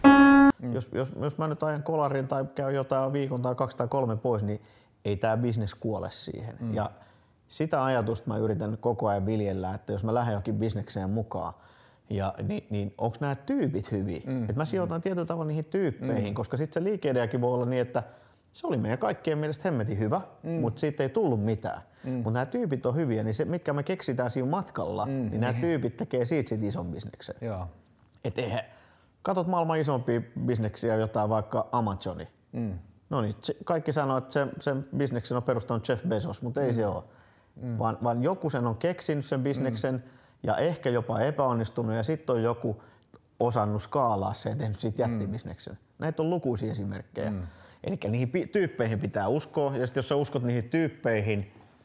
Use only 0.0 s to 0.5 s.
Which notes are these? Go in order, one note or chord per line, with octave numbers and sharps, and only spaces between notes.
C#4